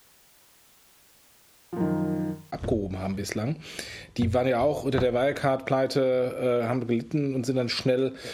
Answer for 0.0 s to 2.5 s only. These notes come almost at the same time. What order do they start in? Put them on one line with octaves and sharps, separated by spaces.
F3 F#2 D#3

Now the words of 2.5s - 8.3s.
abgehoben haben bislang. Die waren ja auch unter der Wirecard-Pleite, äh, haben gelitten und sind dann schnell